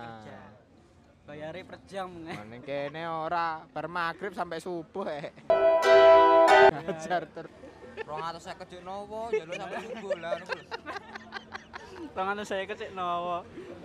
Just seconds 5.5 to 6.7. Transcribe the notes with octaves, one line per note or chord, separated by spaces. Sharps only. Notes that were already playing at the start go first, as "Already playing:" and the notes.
Already playing: E4 G4 B4 E5
E4 G4 B4 E5
G4 D#5 F#5 A5